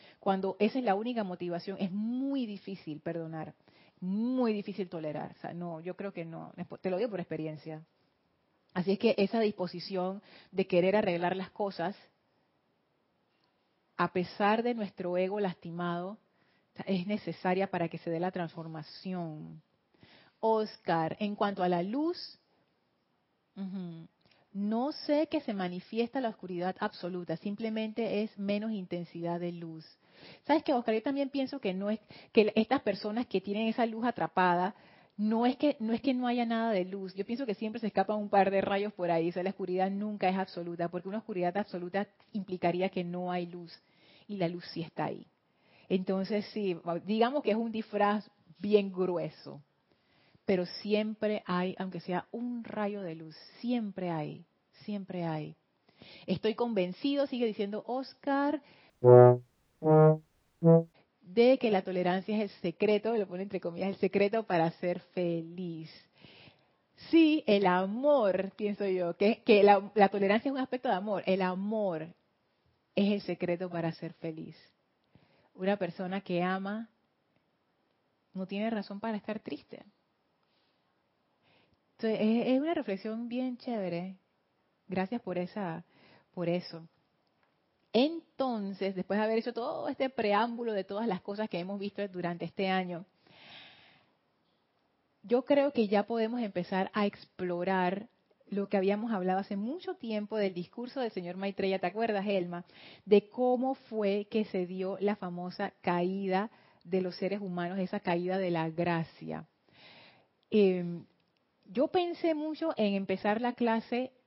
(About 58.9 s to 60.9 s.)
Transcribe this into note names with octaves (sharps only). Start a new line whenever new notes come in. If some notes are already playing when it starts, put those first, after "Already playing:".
B2
D#3
E3